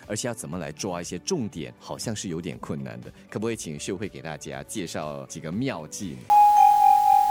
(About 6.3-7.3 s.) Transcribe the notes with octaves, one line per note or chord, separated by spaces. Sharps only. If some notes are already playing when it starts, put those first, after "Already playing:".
Already playing: G#5
G5